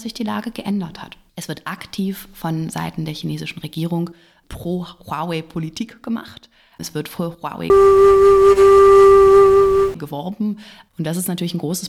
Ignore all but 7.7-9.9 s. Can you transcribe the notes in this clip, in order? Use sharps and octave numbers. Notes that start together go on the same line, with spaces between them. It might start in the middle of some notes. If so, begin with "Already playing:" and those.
Already playing: G4
G4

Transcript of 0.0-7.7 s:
sich die Lage geändert hat. Es wird aktiv von Seiten der chinesischen Regierung pro-Huawei-Politik gemacht. Es wird für Huawei